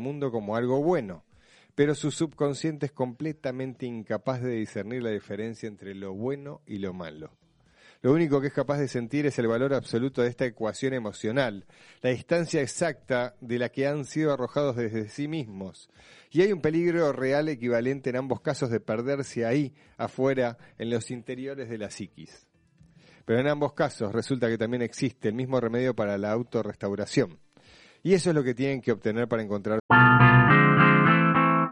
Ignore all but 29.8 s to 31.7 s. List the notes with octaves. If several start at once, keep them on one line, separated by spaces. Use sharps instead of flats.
C2 B2 B3 F4 A4
C2 B2 B3 F4 A4
D3 F3 G#3 C4
D3 F3 G#3 C4
E3 A3 C4
E3 A3 C4